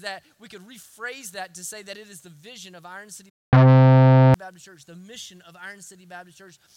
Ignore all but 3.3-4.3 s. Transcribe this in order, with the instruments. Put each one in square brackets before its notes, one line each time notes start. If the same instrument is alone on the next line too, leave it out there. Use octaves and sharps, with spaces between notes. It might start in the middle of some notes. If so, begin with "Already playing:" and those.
[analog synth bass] C3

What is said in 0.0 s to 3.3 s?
that we could rephrase that to say that it is the vision of Iron City